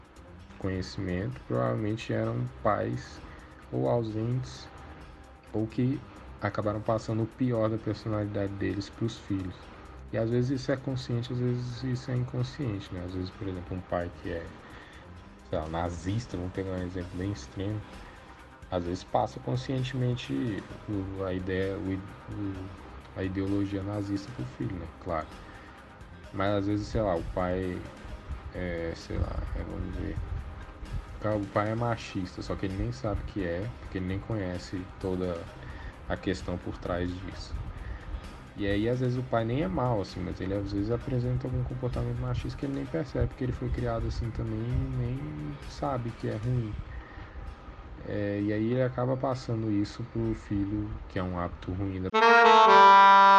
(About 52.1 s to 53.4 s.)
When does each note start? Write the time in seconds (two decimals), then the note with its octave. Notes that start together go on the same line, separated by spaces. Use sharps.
52.14 A3
52.21 A#3
52.44 A3
52.67 G3